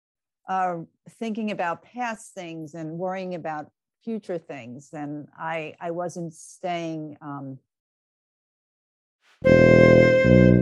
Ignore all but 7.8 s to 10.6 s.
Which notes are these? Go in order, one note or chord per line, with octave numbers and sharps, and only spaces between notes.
E1 C5
B1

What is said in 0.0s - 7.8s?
uh, thinking about past things and worrying about future things. And I, I wasn't staying um,